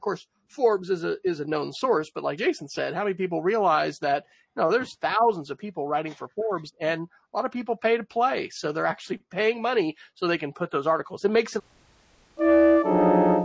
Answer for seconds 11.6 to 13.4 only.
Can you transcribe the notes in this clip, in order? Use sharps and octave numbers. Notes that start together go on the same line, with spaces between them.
E4 D5
F3 F#3 D4 D#4 G#4 A4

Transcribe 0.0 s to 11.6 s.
course Forbes is a is a known source, but like Jason said, how many people realize that you know there's thousands of people writing for Forbes, and a lot of people pay to play, so they're actually paying money so they can put those articles. It makes it